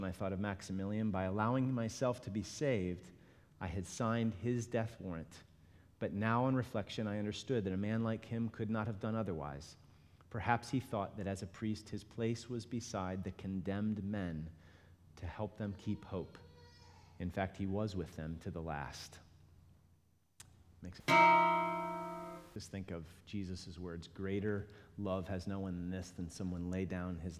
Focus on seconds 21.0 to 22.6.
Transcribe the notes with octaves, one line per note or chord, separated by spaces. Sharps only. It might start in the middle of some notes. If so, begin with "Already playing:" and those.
F3 D#4 E4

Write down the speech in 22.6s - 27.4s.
us think of Jesus' words Greater love has no one than this, than someone lay down his